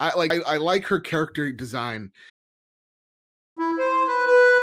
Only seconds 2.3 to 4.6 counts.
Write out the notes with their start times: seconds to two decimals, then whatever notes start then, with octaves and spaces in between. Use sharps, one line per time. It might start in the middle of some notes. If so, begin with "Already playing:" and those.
3.59 E4
3.78 C5
4.08 B4
4.27 B4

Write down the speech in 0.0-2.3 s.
I like. I, I like her character design.